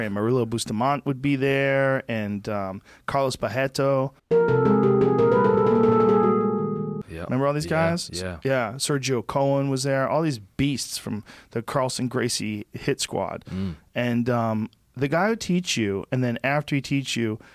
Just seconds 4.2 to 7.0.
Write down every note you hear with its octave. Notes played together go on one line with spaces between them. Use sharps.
F3 A#4
C3 A4
G#3 G#4
C3 G4
F3 G#4
A#2 A#4
B4
G3
A4
A#2 G#4
A4
A#3 G#4
A4
A#2 G#4
A4
G3 G#4
G#3 F#4
G#3
D#3
D#3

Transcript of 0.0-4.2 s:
And Murillo Bustamante would be there, and um, Carlos Barreto.